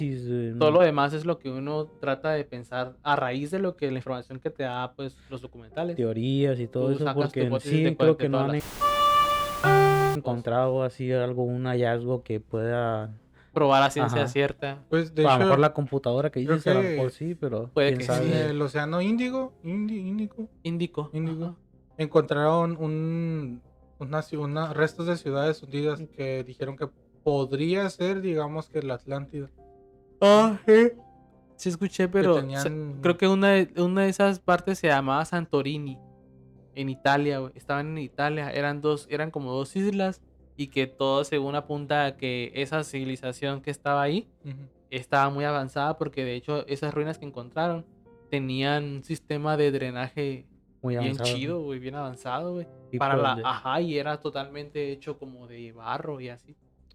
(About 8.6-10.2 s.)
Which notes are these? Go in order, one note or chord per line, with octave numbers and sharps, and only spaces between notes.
D5 D6
D3 G4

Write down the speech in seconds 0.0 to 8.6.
eh, Todo no- lo demás es lo que uno trata de pensar a raíz de lo que la información que te da pues los documentales. teorías y todo Tú eso, porque sí de creo que no han cosas.